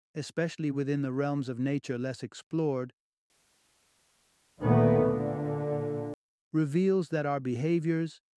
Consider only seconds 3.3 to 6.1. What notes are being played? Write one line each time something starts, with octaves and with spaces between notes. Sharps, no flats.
D2 A#2 D#3 A3 B3
A#2 D3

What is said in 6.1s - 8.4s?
reveals that our behaviors